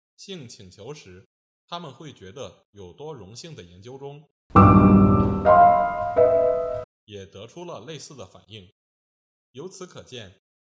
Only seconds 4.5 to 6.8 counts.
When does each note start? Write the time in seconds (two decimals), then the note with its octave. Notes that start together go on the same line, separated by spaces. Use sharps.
4.55 D#1 B1 G2 D6 E6
5.45 D#5 F5 B5 C6
6.16 B4 D#5 E5